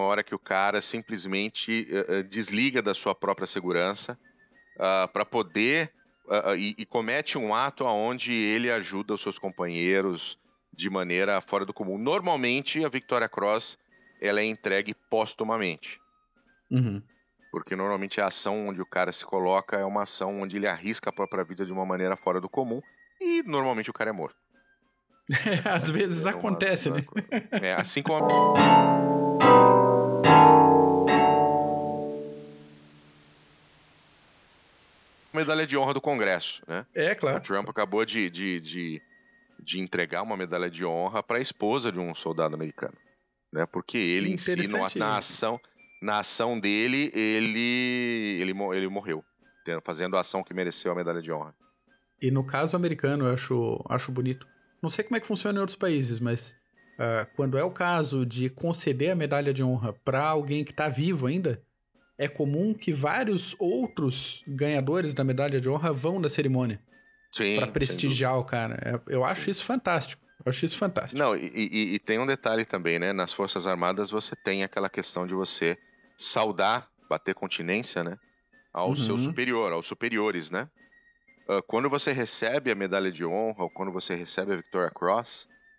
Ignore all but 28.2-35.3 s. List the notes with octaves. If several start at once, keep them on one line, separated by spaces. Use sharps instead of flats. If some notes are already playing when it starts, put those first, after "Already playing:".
Already playing: D3 F3 G#3 B3
B5
C#3 F3 A3 D4 A#5
B2 G3 C4 D#4 B5
F#2 D#3 F#3 A3 C#4 A#5
D3 F#3 A3 A#5